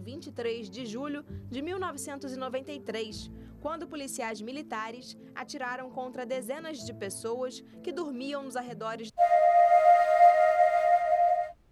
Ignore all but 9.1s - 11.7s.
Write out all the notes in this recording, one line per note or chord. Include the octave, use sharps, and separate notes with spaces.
D#5 F5